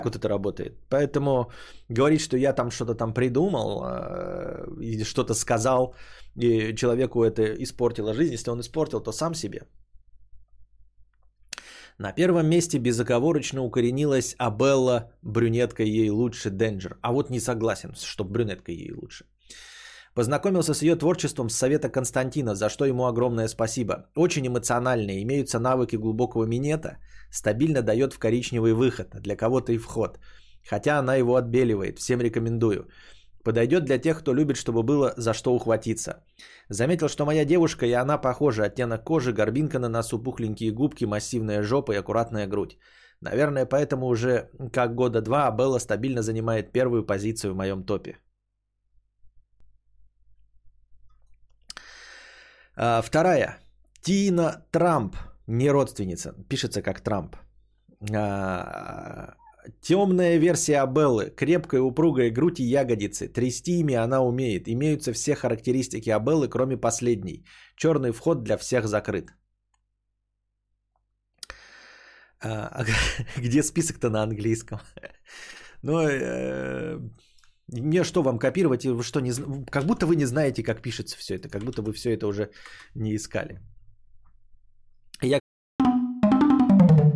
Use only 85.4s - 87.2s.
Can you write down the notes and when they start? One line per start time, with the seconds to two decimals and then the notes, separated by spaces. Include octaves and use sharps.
85.80 C4
85.85 B3
86.23 G#3
86.32 C4
86.41 D4
86.50 C4
86.60 B3
86.70 G3
86.80 F3
86.89 D#3
86.98 D3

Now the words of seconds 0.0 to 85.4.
вот это работает. Поэтому говорить, что я там что-то там придумал, э, и что-то сказал, и человеку это испортило жизнь, если он испортил, то сам себе. На первом месте безоговорочно укоренилась Абелла, брюнетка ей лучше Денджер. А вот не согласен, что брюнетка ей лучше. Познакомился с ее творчеством с совета Константина, за что ему огромное спасибо. Очень эмоциональные, имеются навыки глубокого минета, стабильно дает в коричневый выход, а для кого-то и вход. Хотя она его отбеливает, всем рекомендую. Подойдет для тех, кто любит, чтобы было за что ухватиться. Заметил, что моя девушка и она похожи. Оттенок кожи, горбинка на носу, пухленькие губки, массивная жопа и аккуратная грудь. Наверное, поэтому уже как года два Белла стабильно занимает первую позицию в моем топе. А, вторая. Тина Трамп, не родственница, пишется как Трамп. А, темная версия Абеллы, крепкая упругая грудь и ягодицы. Трясти ими она умеет. Имеются все характеристики Абеллы, кроме последней. Черный вход для всех закрыт. А, где список-то на английском? Ну, э, не что вам копировать, вы что, не, как будто вы не знаете, как пишется все это, как будто вы все это уже не искали. Я,